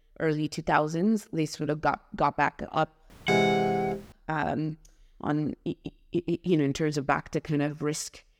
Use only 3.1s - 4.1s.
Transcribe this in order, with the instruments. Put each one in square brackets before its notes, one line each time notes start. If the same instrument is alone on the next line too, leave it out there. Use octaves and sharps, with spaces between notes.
[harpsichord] C3 E3 G#3 [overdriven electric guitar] F#5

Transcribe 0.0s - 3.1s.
early 2000s. They sort of got got back up